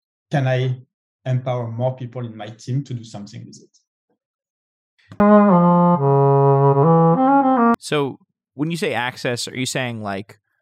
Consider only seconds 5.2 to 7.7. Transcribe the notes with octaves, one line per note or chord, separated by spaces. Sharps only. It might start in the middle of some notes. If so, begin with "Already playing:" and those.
Already playing: G#3
F3
C#3
C#3
E3
C4
C#4
C4
A#3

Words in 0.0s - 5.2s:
Can I empower more people in my team to do something with it?